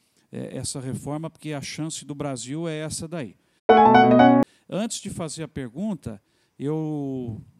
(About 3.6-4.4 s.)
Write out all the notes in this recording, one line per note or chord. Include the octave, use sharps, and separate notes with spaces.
A3 F#5
G#5
B2 A5
F#5
B2
D#5
C#4 F#5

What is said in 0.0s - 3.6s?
é, essa reforma, porque a chance do Brasil é essa daí.